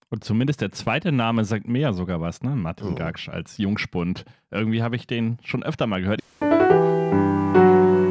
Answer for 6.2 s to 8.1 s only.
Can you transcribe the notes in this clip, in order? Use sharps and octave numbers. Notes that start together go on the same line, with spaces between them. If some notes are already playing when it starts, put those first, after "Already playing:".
D4
E4
F#4
E3 G4
G2
F#3 F#4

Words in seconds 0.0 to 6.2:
Und zumindest der zweite Name sagt mir ja sogar was, ne? Martin oh. Gaksch als Jungspund. Irgendwie habe ich den schon öfter mal gehört.